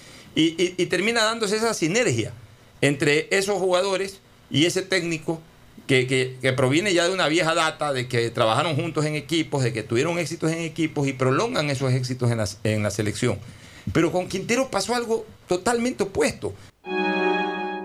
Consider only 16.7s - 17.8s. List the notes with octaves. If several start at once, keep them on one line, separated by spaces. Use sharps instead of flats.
F#3 G3 D#4 F#4 G#5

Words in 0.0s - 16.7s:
Y termina dándose esa sinergia entre esos jugadores y ese técnico que, que- que proviene ya de una vieja data, de que trabajaron juntos en equipos, de que tuvieron éxitos en equipos y prolongan esos éxitos en la, en la selección. Pero con Quintero pasó algo totalmente opuesto.